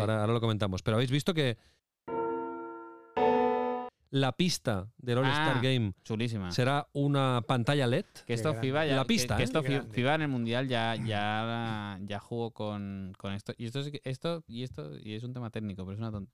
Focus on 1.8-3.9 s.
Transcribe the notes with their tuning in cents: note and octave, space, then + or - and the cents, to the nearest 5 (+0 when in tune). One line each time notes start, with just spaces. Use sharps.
C4 +5 E4 +45 A#4 -35
B3 +0 A4 +0 D5 -35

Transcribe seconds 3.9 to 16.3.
la pista del All-Star Ah, Game Chulísima. será una pantalla LED. Que esto. FIBA ya. La pista, que, que ¿eh? esto grande. FIBA en el mundial ya, ya, ya jugó con, con esto. Y esto, es, que- esto y esto y es un tema técnico, pero es una